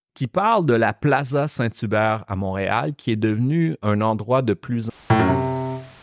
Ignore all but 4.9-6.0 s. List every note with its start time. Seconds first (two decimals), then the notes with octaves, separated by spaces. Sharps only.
5.10 A2
5.19 F#2
5.29 C3